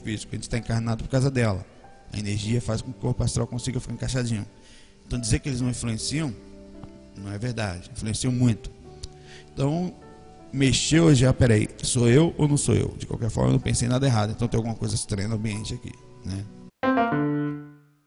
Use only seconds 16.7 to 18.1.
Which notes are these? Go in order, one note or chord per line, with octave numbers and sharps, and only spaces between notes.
C4
A#3
D3